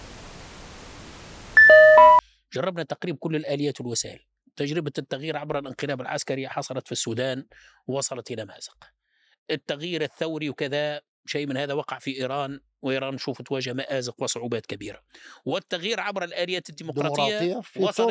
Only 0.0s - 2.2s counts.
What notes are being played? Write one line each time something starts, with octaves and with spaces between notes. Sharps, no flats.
A6
D#5
B5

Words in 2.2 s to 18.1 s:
جربنا تقريب كل الآليات والوسائل. تجربة التغيير عبر الانقلاب العسكري حصلت في السودان ووصلت إلى مازق. التغيير الثوري وكذا شيء من هذا وقع في إيران وإيران شوف تواجه مآزق وصعوبات كبيرة. والتغيير عبر الآليات الديمقراطية ديمقراطية في وصل.